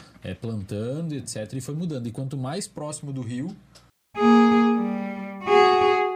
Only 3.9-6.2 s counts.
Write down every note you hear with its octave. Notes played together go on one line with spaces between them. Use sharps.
A#3 G#4
G3
F#4 G#4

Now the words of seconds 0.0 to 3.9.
é, plantando, etc. E foi mudando. E quanto mais próximo do rio,